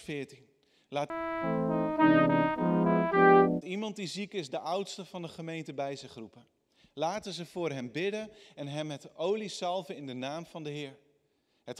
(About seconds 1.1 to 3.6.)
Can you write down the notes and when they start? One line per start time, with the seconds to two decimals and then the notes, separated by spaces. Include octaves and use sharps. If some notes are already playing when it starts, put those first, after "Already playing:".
Already playing: E4
1.41 E3 A3 C4
1.69 D#4
1.98 C3 E3 G#3 B3 D4 D#4
2.27 D#4
2.56 F3 G#3 B3 D#4
2.85 E4
3.13 F3 G#3 B3 D4 G4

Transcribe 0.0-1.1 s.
14. Laat